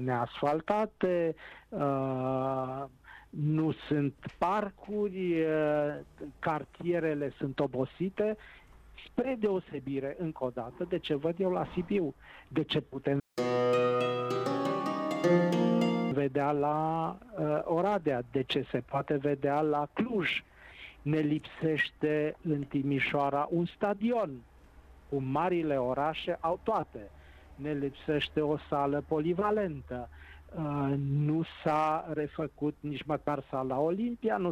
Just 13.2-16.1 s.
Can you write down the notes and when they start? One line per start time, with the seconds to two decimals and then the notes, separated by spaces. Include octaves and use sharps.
13.38 B2
13.73 D#5
14.00 E5
14.30 G4
14.46 C#4
14.65 G3
14.86 D#4
15.11 F5
15.24 F3
15.52 A#3
15.81 F5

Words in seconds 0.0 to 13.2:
neasfaltate, uh, nu sunt parcuri, uh, cartierele sunt obosite spre deosebire, încă o dată, de ce văd eu la Sibiu, de ce putem